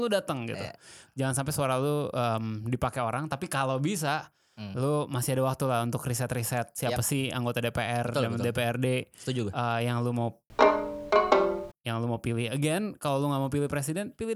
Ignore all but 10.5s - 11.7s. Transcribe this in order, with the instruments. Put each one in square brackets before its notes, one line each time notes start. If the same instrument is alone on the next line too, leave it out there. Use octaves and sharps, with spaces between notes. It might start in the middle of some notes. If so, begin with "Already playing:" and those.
[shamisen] G#3 D4 A#4
G#3 F#4
F3 G3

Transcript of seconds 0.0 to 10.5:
lu datang gitu. Iya. Jangan sampai suara lu um, dipakai orang. Tapi kalau bisa, Hmm. lu masih ada waktu lah untuk riset-riset siapa Yap. sih anggota DPR Betul, dan betul. DPRD Setuju uh, yang lu mau